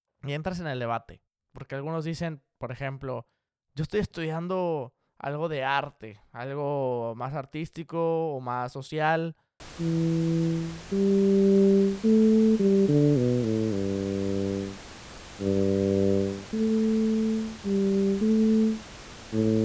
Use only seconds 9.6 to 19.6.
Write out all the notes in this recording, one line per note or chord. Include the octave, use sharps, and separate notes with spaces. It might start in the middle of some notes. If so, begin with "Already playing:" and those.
E3
G3
A3
G3
D3
B2
A2
G2
G2
A3
G3
A3
A2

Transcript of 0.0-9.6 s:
y entras en el debate. Porque algunos dicen, por ejemplo, yo estoy estudiando algo de arte, algo más artístico o más social,